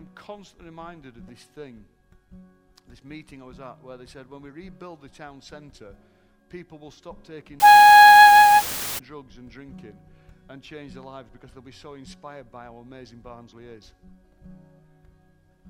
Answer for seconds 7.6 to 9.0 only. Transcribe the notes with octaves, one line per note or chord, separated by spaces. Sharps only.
G#5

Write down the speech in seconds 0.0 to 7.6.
am constantly reminded of this thing this meeting I was at where they said when we rebuild the town centre, people will stop taking